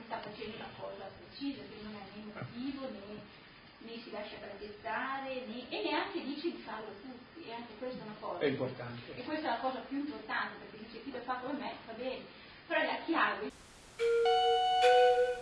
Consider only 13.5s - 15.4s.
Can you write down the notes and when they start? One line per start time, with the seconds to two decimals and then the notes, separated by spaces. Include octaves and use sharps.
13.99 A#4
14.26 F#5
14.82 B4